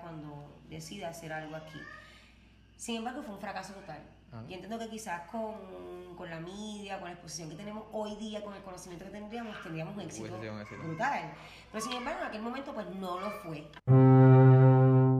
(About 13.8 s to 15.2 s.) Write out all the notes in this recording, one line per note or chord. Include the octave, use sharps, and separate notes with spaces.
C3